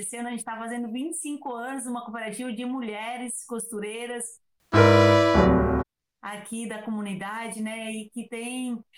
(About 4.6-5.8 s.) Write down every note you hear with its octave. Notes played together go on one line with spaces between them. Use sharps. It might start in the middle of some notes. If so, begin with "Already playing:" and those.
G#2 E4 A#4 B4 D5
D1 C2 F#3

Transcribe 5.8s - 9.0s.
aqui da comunidade, né, e que tem,